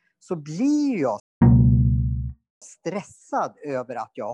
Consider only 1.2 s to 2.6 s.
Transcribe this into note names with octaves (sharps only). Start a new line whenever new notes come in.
C#2 B2 F#3 A#3